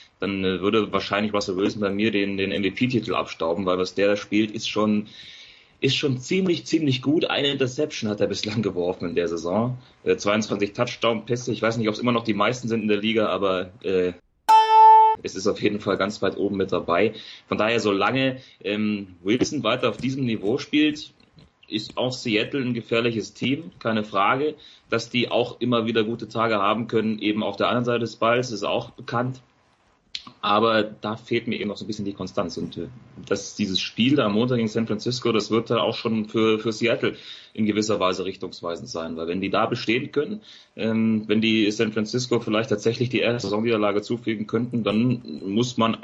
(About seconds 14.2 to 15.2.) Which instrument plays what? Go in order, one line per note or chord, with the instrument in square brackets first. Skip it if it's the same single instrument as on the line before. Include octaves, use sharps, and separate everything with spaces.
[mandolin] A4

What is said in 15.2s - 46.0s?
es ist auf jeden Fall ganz weit oben mit dabei. Von daher, solange ähm, Wilson weiter auf diesem Niveau spielt, ist auch Seattle ein gefährliches Team, keine Frage. Dass die auch immer wieder gute Tage haben können, eben auf der anderen Seite des Balls, ist auch bekannt. Aber da fehlt mir eben noch so ein bisschen die Konstanz. Und äh, dass dieses Spiel da am Montag gegen San Francisco, das wird dann auch schon für, für Seattle in gewisser Weise richtungsweisend sein. Weil wenn die da bestehen können, ähm, wenn die San Francisco vielleicht tatsächlich die erste Saisonniederlage zufügen könnten, dann muss man